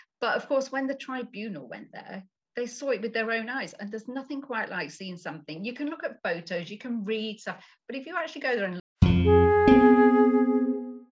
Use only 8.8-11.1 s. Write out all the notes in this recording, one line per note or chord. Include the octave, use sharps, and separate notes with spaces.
F2 F3
G#4
B3 C4